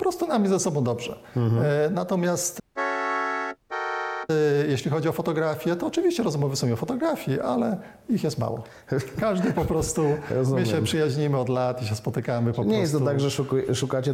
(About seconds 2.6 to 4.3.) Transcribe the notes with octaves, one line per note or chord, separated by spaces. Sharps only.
C#4 F#4 A4 C#5 E5
F#4 A4 A#4 D#5 G5